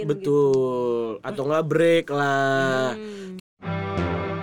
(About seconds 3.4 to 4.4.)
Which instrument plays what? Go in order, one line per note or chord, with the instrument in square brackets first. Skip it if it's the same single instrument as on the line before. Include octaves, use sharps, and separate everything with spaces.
[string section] G2 E3 G3
[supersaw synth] F2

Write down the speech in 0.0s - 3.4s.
gitu. betul atau nggak break lah Hmm.